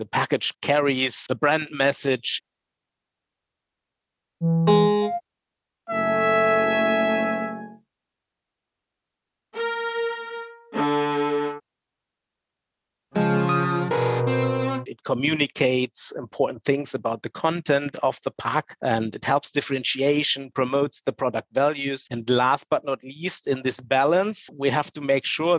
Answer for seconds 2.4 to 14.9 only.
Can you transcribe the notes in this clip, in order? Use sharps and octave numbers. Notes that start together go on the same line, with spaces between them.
E3
G#3
F5
F#1 A3 E5 G#5
A#4
D3
C#3 F3 G#3
D#6
B2 D4 G#4 A#4 B4
C4